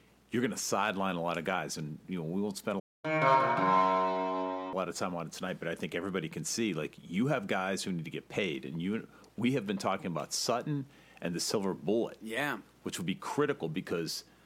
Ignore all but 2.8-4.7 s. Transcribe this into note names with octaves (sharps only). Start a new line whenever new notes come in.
D#3
C3
A#2
F#2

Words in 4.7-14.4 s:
lot of time on it tonight. But I think everybody can see, like you have guys who need to get paid, and you we have been talking about Sutton and the Silver Bullet, yeah, which would be critical because